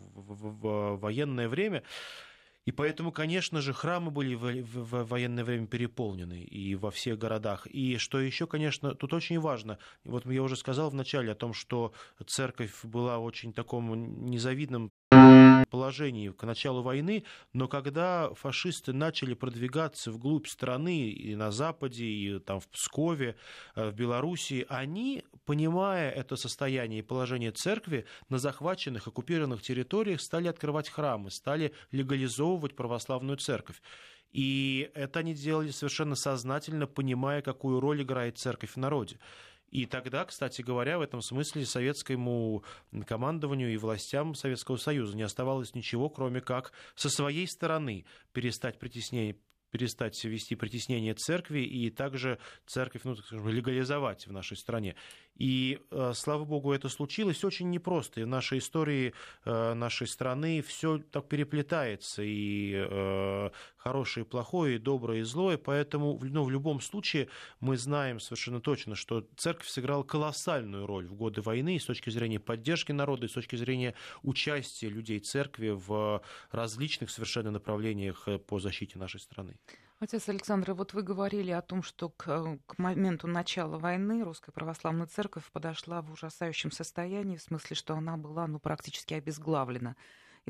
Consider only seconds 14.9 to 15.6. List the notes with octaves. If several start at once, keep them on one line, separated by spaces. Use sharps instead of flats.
C3